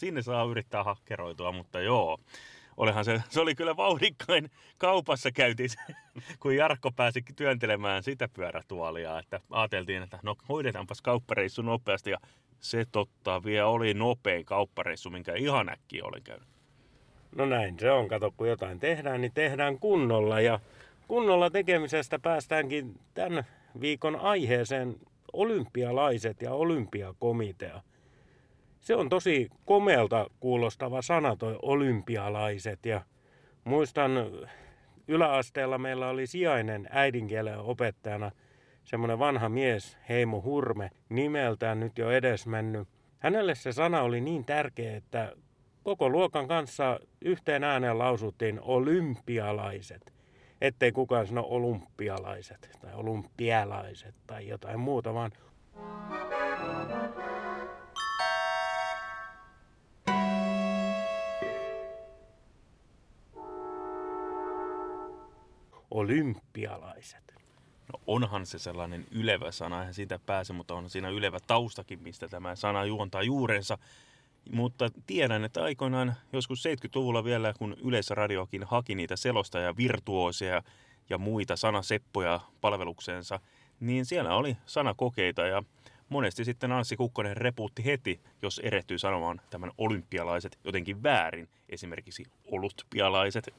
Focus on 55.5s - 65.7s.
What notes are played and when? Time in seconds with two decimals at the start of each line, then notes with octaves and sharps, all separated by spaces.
55.74 F3 G#3
56.10 G3 D#4 F#4 D#5 D6
56.30 C#4 G#4 B4 C#5 D5 G#5
56.55 D2 G#2 E3 F#3 E6
56.89 G#3 A#3 B3 D5
57.16 F#3 G#3 F4 F#4 B4
57.96 C#6 E6 A6
58.19 E5 F#5 A#5 G6
60.07 G3 F#4 C#5 E5 F#5 B5
61.42 G4 A4
63.36 D#4 F#4 G#4 A4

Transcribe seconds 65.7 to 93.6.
olympialaiset. No onhan se sellainen ylevä sana, eihän siitä pääse, mutta on siinä ylevä taustakin, mistä tämä sana juontaa juurensa. Mutta tiedän, että aikoinaan joskus 70-luvulla vielä, kun Yleisradiokin haki niitä selostaja virtuoosia ja muita sanaseppoja palvelukseensa, niin siellä oli sanakokeita ja monesti sitten Anssi Kukkonen repuutti heti, jos erehtyy sanomaan tämän olympialaiset jotenkin väärin, esimerkiksi olutpialaiset